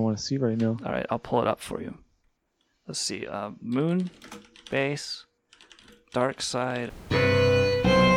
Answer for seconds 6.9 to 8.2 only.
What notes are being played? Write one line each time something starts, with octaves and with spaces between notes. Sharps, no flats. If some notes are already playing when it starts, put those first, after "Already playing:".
G2 C3 B4
B1 C3 C5 C6